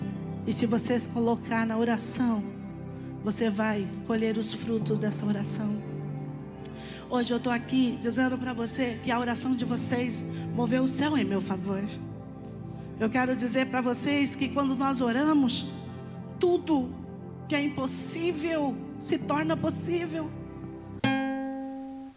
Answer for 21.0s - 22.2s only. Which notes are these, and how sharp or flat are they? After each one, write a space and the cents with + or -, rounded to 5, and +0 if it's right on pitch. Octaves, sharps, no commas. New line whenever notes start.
C4 +40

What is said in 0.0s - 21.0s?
E se você colocar na oração, você vai colher os frutos dessa oração. Hoje eu estou aqui dizendo para você que a oração de vocês moveu o céu em meu favor. Eu quero dizer para vocês que quando nós oramos, tudo que é impossível se torna possível.